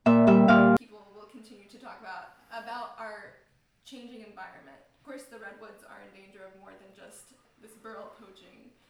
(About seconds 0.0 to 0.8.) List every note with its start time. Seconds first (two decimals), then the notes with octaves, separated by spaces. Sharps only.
0.06 A#2 E5
0.27 G3 E5
0.48 A#2 F5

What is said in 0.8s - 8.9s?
people will continue to talk about, about our changing environment? Of course, the redwoods are in danger of more than just this burl poaching.